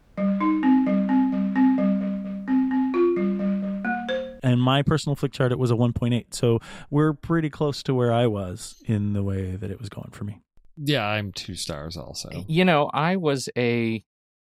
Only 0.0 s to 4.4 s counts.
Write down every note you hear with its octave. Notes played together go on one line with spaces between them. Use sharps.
G3
D#4
C4
G3
C4
G3
C4
G3
G3
G3
C4
C4
F4
G3
G3
G3
A#3
C5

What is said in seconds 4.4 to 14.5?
And my personal flick chart, it was a 1.8. So we're pretty close to where I was in the way that it was going for me. Yeah, I'm two stars also. You know, I was a